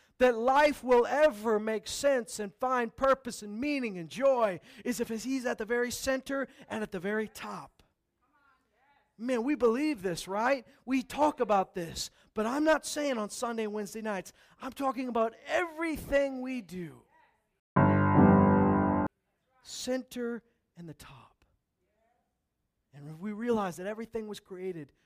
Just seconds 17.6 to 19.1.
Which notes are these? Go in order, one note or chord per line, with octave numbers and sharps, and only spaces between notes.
G1
F2 D3 G3 B3